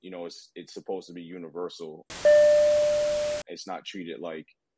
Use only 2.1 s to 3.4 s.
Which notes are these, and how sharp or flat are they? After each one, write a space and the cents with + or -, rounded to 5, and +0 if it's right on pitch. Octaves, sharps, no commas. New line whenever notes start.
D5 +25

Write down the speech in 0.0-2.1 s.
You know it's it's supposed to be universal.